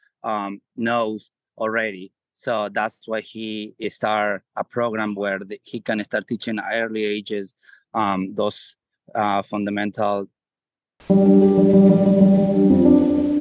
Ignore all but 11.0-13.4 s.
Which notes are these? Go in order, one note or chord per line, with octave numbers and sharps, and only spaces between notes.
G3
D4
G4
G3
G3
G3
G3
G3
G3
D4
F2
D4
D4
D4